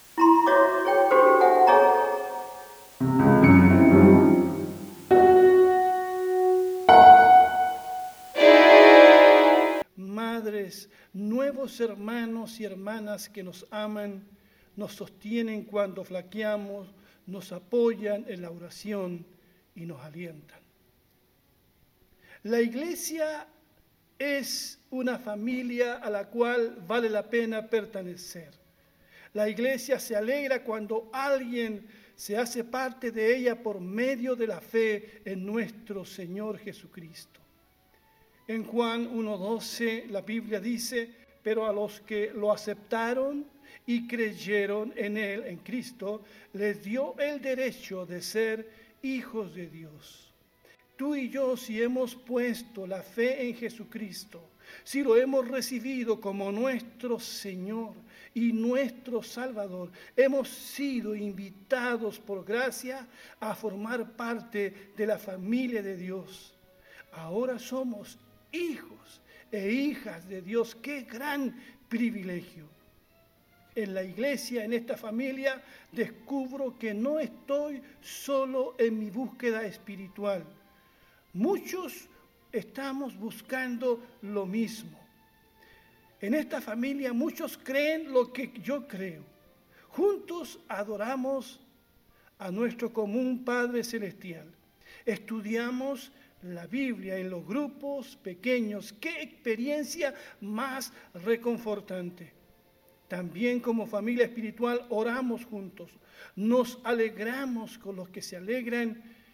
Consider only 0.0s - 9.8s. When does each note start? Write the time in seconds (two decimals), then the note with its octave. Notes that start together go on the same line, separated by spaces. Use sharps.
0.18 E4 A#5 C6
0.46 F#4 C#5 D#5 E5 D6
0.85 G#4 C#5 G5
1.11 D4 F#4 G4 A4 C5
1.40 E5 F#5 G#5 A5
1.67 G#4 A4 C#5 D#5 G#5 A#5
3.00 C3
3.19 C#2
3.42 F#2 C#7
3.70 C4 E4
3.89 F#2 D#3 F3 G3
5.11 F#4
6.89 F#5
8.36 D#4 E4 F#4 G#4 C5 D5